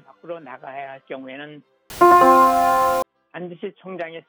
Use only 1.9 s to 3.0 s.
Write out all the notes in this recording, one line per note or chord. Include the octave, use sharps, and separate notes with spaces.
F4
F4
C4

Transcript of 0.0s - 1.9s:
밖으로 나가야 할 경우에는